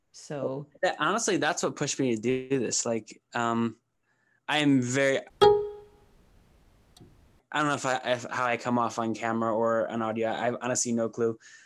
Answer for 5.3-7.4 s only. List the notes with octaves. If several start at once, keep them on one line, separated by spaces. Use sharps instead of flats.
G#4 A#4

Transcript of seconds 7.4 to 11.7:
I don't know if I, if, how I come off on camera or on audio. I have honestly no clue.